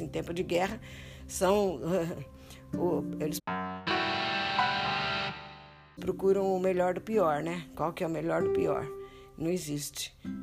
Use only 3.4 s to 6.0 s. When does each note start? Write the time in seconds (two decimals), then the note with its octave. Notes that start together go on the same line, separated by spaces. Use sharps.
3.47 F#2
3.87 G3 A3 E4 F#4
4.59 F#5 B5
4.84 D2